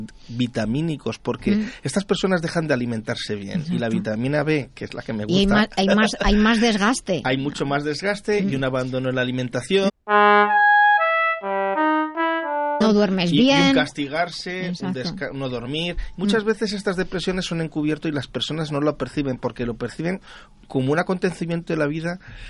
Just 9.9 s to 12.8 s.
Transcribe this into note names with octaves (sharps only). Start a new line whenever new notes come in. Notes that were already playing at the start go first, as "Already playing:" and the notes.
G#3
G#5
E5
G3
D#4
E4
D4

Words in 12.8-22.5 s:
No duermes y, bien. un castigarse, un no dormir Muchas mm. veces estas depresiones son encubiertas y las personas no lo perciben porque lo perciben como un acontecimiento de la vida